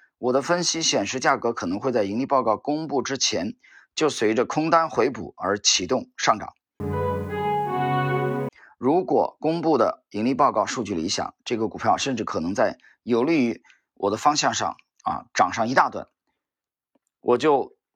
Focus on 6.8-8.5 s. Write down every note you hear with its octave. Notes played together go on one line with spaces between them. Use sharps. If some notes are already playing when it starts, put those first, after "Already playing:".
Already playing: F#2 D3 G#3
B4
G#4
C#3 G#3 B3 F#4